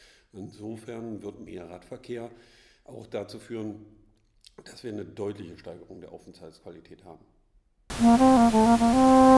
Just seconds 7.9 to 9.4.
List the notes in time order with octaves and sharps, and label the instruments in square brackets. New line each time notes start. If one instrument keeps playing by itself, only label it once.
[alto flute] A#3
C4
A#3
A3
A#3
A#3
C4